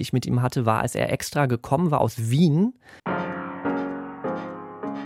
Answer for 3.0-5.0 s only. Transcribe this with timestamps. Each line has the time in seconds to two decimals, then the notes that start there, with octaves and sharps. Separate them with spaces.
3.06 G#1 F#2 C#3 F3
3.65 C#2 C#3 F#3 A#3 C#4
4.24 G#2 F3 G#3 C4
4.83 C#3 G#3